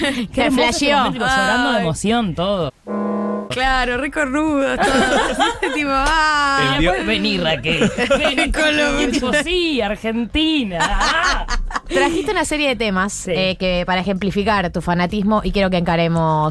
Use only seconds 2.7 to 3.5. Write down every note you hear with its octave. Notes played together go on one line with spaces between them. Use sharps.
G2 A#2 E3 G#3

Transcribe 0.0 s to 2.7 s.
qué flasheó. momento, tipo, llorando de emoción todo.